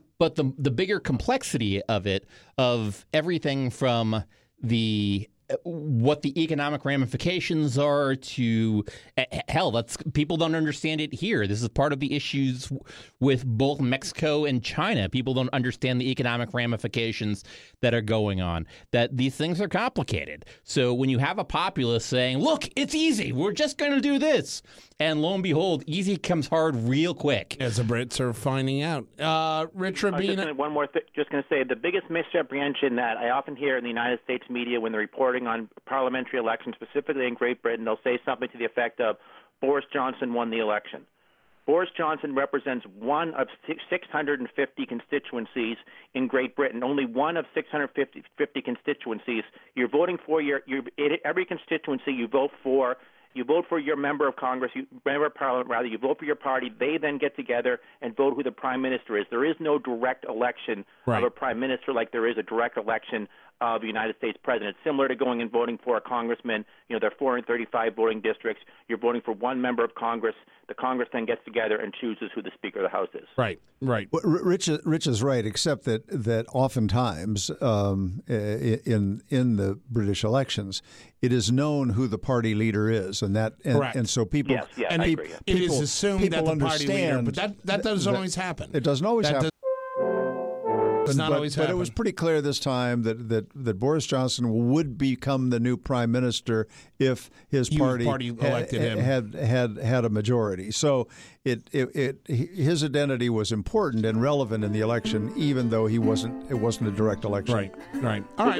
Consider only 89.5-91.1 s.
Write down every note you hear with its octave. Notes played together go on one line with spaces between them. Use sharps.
C5
C3 F#3 A3 C5
A2 G3 A#3 A4